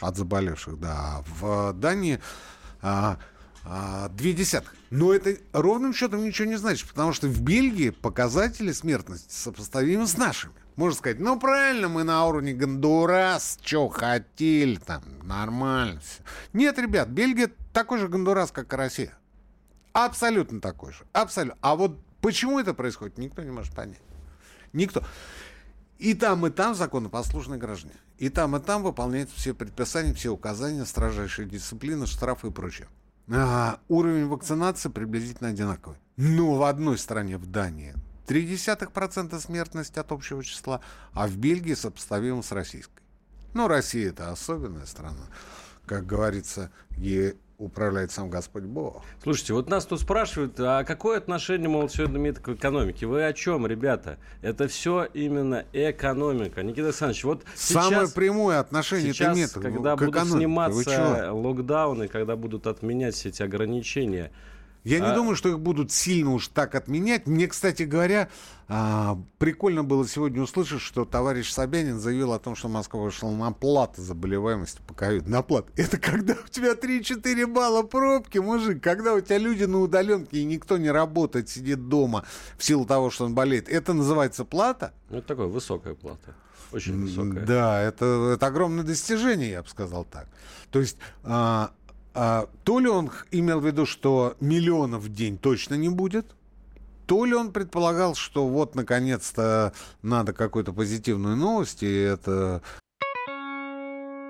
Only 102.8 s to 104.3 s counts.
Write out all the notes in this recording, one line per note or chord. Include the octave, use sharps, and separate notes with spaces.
C#5
B4
C#4 C#5